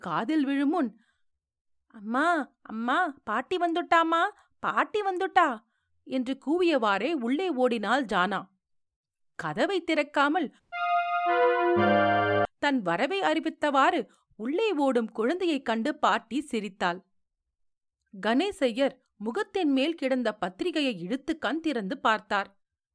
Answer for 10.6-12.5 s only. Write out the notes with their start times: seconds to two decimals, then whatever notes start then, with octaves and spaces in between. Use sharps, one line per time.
10.72 F5 D#6
11.26 F4 B4
11.76 G#2 D5 F5 G6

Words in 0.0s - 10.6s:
காதில் விழுமுன் அம்மா அம்மா பாட்டி வந்துட்டாமா பாட்டி வந்துட்டா என்று கூவியவாறே உள்ளே ஓடினாள் ஜானா. கதவை திறக்காமல்